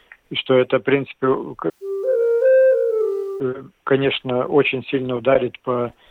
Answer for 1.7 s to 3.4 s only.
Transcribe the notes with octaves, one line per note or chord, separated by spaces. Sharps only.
G4
C5
A#4
C5
A#4
A4
G4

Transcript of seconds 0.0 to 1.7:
и что это, в принципе,